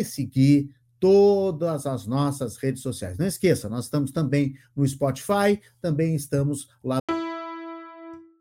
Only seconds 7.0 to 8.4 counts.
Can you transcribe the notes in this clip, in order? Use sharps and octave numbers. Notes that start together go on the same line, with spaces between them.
E4